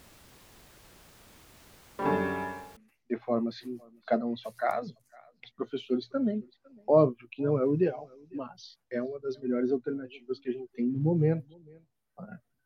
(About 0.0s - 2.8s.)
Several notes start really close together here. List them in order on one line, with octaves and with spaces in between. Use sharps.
G3 D3 F#2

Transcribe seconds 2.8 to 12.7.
de forma assim, cada um na sua casa, os professores também. Óbvio que não é o ideal, mas é uma das melhores alternativas que a gente tem no momento. Né?